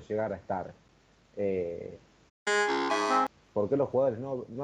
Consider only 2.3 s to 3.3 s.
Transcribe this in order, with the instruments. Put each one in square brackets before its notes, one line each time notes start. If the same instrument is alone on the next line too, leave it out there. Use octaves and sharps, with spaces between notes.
[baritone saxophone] G#3
C#2
[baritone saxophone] G#2 [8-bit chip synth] E5 G#5
[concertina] C4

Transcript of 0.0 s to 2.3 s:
llegar a estar. Eh,